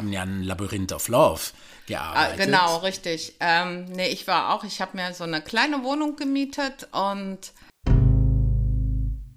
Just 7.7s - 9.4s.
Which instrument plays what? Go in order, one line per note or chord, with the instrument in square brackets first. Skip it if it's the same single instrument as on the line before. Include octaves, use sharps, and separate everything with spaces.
[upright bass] G#1 C3